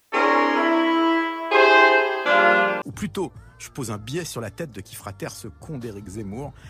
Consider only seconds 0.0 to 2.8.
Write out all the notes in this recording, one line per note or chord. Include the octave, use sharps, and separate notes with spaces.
C4 D4 E4 G#4 A#4 C#5
E4
D4 E4 G4 G#4 C5
F3 G3 A#3 D4 F4